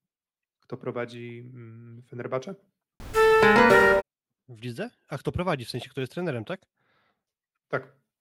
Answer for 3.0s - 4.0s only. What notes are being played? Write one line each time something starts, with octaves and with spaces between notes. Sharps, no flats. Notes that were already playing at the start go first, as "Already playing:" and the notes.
A4
G#3
A#3 B4
G3 A#4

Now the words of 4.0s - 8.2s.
W lidze? A kto prowadzi? W sensie, kto jest trenerem, tak? Tak.